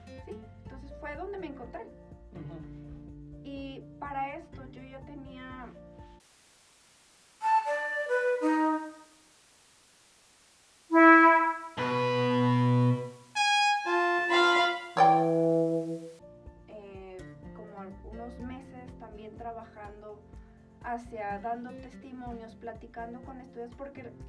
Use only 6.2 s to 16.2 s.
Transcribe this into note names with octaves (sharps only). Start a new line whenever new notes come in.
A5
D5
B4
D#4
E4
B2 B4
G#5
F4 A5
F4 F5 B5
E3 C#5 D5 G5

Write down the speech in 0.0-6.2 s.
sí, entonces fue donde me encontré. Y para esto yo ya tenía